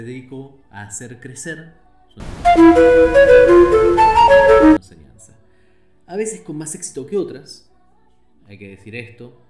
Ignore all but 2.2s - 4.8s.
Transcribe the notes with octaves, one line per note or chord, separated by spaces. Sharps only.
F5
E4
B4
C#5
B4
F4
A4
A5
A#5
C#5
A4
D#4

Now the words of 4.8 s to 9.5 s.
enseñanza. A veces con más éxito que otras, hay que decir esto,